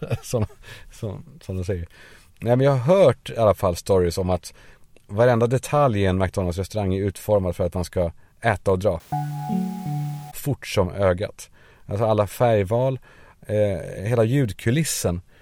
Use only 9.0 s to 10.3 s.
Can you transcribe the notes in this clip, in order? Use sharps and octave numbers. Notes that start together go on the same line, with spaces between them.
D3 F#5 G#5
F#3 A3
D3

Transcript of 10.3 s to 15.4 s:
fort som ögat. Alltså alla färgval, eh, hela ljudkulissen